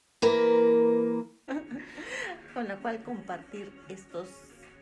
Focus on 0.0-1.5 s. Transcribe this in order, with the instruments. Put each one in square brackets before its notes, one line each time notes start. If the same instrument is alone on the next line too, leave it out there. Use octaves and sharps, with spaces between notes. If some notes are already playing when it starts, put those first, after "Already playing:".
[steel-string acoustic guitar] E3 A#3 A#4 B4